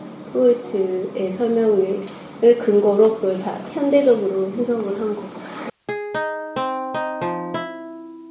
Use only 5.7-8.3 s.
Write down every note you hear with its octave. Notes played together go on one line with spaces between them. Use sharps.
G#4
D#4
C4
D#4
F3
E4